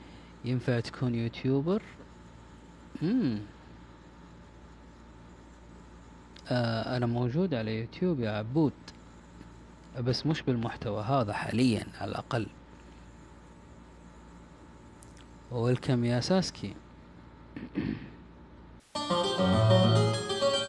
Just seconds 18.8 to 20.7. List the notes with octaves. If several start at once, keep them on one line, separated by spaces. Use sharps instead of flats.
D4
F3
G4
F#2
A2
F#3
A1
G#4
G#5
G4
C#4
G5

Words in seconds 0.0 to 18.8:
ينفع تكون يوتيوبر؟ مم. آه أنا موجود على يوتيوب يا عبود. بس مش بالمحتوى هذا حاليا على الأقل. ويلكم يا ساسكي.